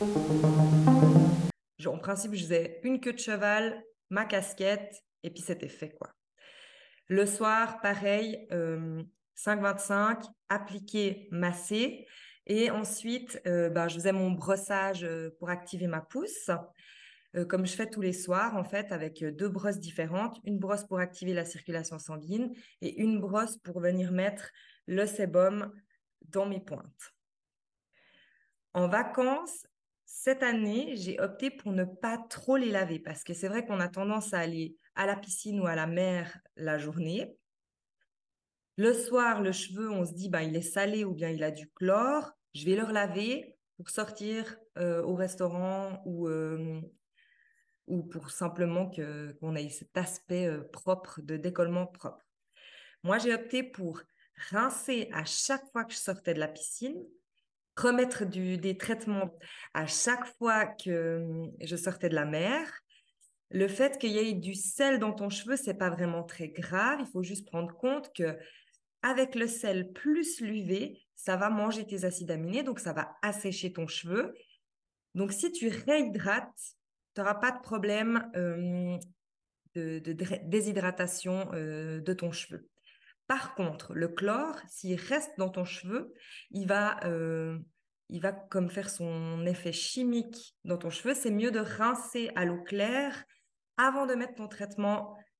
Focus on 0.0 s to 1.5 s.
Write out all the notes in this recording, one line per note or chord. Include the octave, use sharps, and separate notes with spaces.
G#3
D#3
D#3
D#3
D#3
D#3
C4
D#3
F3